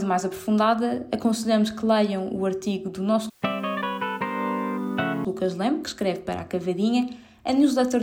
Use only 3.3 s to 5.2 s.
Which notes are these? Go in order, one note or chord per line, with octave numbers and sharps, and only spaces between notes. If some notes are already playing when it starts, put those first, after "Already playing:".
G3 C4 D5 E5
C#5 D#5
D5
B4 C#5
A4 B4
G3 B3 D4 A#4 C5
C#3 F3 A3 C#4 E5 F#5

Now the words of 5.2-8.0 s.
Lucas Leme, que escreve para a Cavadinha, a newsletter